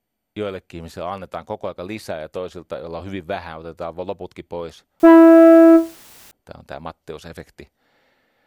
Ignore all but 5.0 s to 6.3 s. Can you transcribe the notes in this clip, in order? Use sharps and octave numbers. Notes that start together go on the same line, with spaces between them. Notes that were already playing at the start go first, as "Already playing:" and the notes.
E4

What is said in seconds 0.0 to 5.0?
joillekin ihmisille annetaan koko ajan lisää ja toisilta, joilla on hyvin vähän, otetaan loputkin pois.